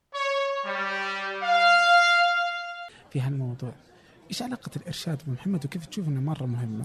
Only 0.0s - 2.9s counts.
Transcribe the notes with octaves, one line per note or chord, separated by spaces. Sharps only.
C#5
G3
F5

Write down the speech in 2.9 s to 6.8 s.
في هالموضوع. إيش علاقة الإرشاد بمحمد وكيف تشوف إنه مرة مهمة؟